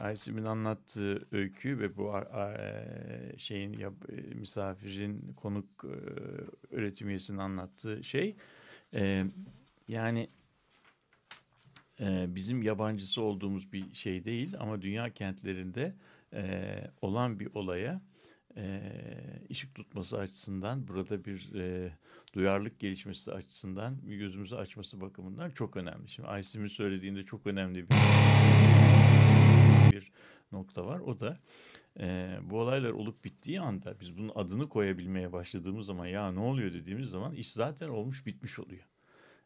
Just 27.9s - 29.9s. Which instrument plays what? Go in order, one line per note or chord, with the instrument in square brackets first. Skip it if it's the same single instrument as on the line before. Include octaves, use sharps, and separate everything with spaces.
[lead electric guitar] C#2 G#2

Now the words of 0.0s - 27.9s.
Aysim'in anlattığı öykü ve bu a- şeyin yap, e, misafirin konuk e, öğretim üyesinin anlattığı şey e, yani e, bizim yabancısı olduğumuz bir şey değil ama dünya kentlerinde e, olan bir olaya e, ışık tutması açısından burada bir duyarlılık gelişmesi açısından gözümüzü açması bakımından çok önemli. Şimdi Aysim'in söylediğinde çok önemli